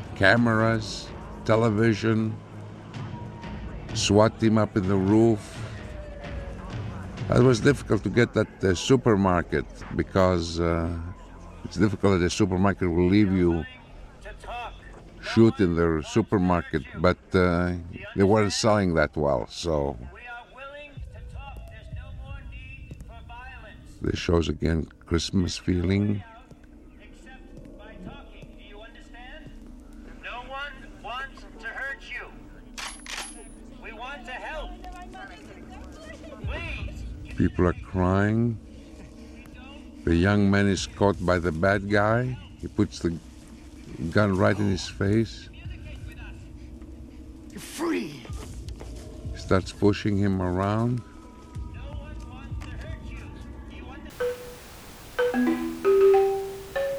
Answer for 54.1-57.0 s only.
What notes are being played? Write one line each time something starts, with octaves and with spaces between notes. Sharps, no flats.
B4
B4
B3
E4
G4
G4
G5
C#5